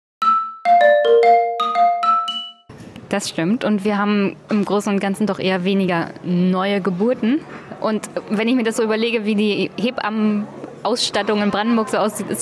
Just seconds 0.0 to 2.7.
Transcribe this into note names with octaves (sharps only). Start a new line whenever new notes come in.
E6
F5
D5
A#4
F5
D#6
F5
E6
F#7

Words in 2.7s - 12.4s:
Das stimmt. Und wir haben im Großen und Ganzen doch eher weniger neue Geburten. Und wenn ich mir das so überlege, wie die Hebammenausstattung in Brandenburg so aussieht, ist